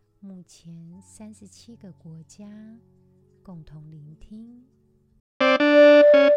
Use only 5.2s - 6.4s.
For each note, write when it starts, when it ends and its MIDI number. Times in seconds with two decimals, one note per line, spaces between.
5.41 5.56 60
5.41 5.56 74
5.60 6.01 62
5.74 6.34 74
6.14 6.28 61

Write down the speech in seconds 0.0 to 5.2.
目前三十七个国家共同聆听。